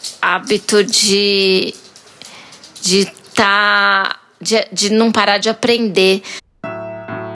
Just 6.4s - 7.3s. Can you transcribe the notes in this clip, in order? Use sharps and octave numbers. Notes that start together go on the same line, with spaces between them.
A2 F#3 E5
A2 F#3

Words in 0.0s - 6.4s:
hábito de de estar tá de, de não parar de aprender,